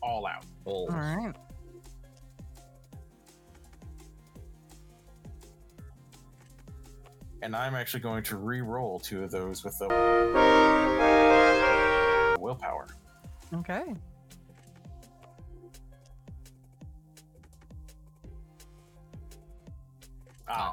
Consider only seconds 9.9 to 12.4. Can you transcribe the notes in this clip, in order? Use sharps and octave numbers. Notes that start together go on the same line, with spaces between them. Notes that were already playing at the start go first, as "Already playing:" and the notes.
Already playing: F4 A#4 D#5
C4 D#4 G4 A#4 C#5
D#4 G4 A#4 F5 G#5
C5
G4 A#4 C#5 G5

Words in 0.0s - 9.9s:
all out. All right. And I'm actually going to re-roll two of those with the